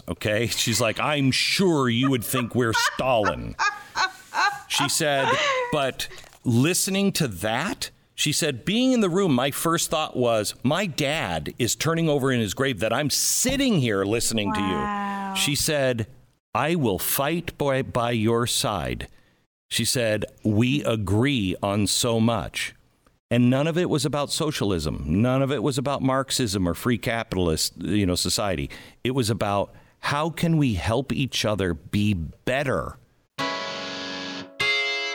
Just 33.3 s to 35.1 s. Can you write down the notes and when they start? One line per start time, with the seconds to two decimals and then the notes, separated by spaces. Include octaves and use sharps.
33.39 F#2 G#3 C#4 E4 B4
34.60 E4 G#4 C#5 F5 C7